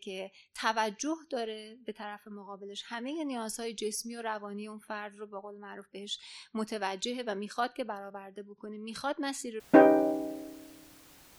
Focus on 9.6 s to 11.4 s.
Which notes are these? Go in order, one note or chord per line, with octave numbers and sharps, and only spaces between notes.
C#4 D#4 G4 B4 G5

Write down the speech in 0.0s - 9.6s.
که توجه داره به طرف مقابلش. همه نیازهای جسمی و روانی اون فرد رو به قول معروف بهش متوجهه و می‌خواد که برآورده بکنه می‌خواد مسیر